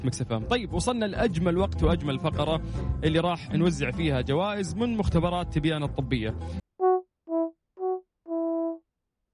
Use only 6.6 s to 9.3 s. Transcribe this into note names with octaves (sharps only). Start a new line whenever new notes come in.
F#4
E4
F#4
E4